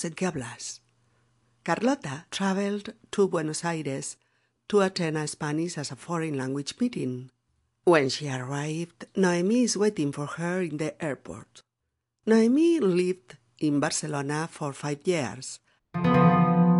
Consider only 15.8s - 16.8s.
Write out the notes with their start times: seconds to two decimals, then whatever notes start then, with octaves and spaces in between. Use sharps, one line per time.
15.94 F3
16.04 B3
16.14 F3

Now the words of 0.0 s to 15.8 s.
en qué hablas? Carlota traveled to Buenos Aires to attend a Spanish as a foreign language meeting. When she arrived, Noemi is waiting for her in the airport. Noemi lived in Barcelona for five years,